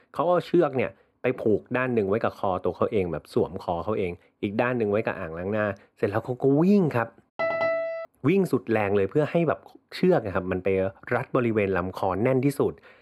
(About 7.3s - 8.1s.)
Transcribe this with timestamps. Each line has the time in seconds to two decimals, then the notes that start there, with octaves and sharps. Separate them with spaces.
7.39 E5
7.50 E5
7.61 E5